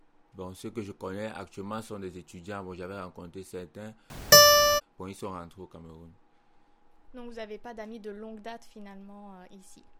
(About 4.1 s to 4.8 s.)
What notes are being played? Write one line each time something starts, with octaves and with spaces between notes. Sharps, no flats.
D5